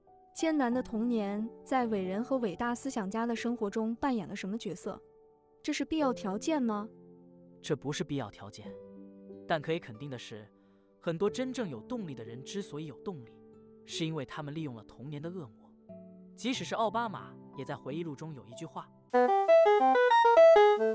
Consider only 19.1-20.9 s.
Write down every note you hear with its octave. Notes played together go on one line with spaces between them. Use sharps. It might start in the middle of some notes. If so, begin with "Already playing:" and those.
B3
G4
E5
G#4
C4
B4
A#5
A#4
E5
G#4
A3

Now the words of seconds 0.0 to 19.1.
艰难的童年在伟人和伟大思想家的生活中扮演了什么角色？这是必要条件吗？这不是必要条件，但可以肯定的是，很多真正有动力的人之所以有动力，是因为他们利用了童年的恶魔。即使是奥巴马也在回忆录中有一句话：